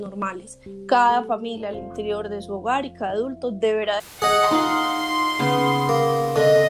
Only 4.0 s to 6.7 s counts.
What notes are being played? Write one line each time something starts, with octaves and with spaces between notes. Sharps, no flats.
G#4 D#5 F#5
D#4 F4 F#5 C6
C#3 B3
A#3
D3 C4 D#5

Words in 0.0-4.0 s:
normales. Cada familia al interior de su hogar y cada adulto deberá